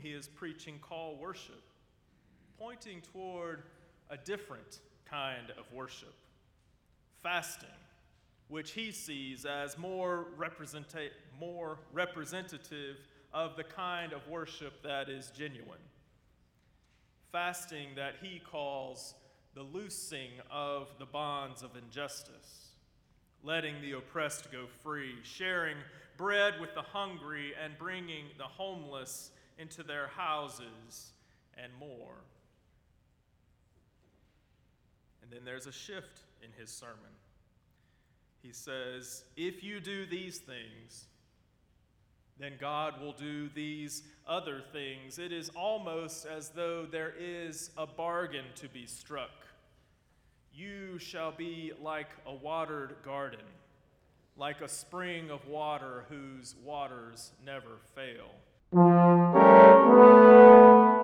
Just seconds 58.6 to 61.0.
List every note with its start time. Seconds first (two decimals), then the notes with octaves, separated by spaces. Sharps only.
58.74 F3
59.35 G3 A3 C#4 G4 A#4 C#5
59.85 A3 B3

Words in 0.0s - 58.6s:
he is preaching call worship, pointing toward a different kind of worship fasting, which he sees as more, representa- more representative of the kind of worship that is genuine. Fasting that he calls the loosing of the bonds of injustice, letting the oppressed go free, sharing bread with the hungry, and bringing the homeless into their houses, and more. And then there's a shift in his sermon. He says, If you do these things, then God will do these other things. It is almost as though there is a bargain to be struck. You shall be like a watered garden, like a spring of water whose waters never fail,